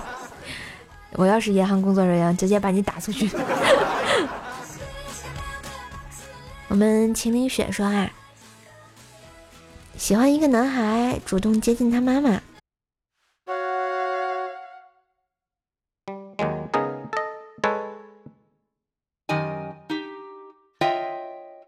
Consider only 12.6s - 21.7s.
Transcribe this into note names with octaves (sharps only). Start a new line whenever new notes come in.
F#4 C#5 F5 F#5
G3
D#2 D#3 F#3 G#3
C#3 G#3 B3 D#4 G#4 A#4
A4 D#5
G#3 A4 B4 C#5
F#2 D#3 G4 D#5 G#5
D#4 G4
F4 C#5 D#5 E5 G5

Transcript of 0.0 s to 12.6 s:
”我要是银行工作人员，直接把你打出去。我们秦岭雪说啊，喜欢一个男孩，主动接近他妈妈，